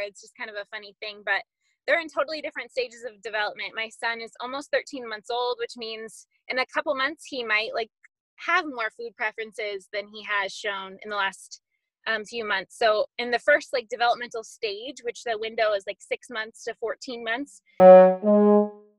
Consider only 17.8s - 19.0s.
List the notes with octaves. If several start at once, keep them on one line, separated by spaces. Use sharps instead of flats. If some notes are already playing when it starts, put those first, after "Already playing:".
Already playing: F#3
G#3